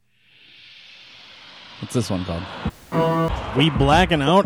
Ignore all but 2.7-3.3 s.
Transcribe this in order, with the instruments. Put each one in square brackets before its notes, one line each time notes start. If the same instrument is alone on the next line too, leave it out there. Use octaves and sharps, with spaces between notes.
[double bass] E3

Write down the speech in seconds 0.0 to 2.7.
What's this one called?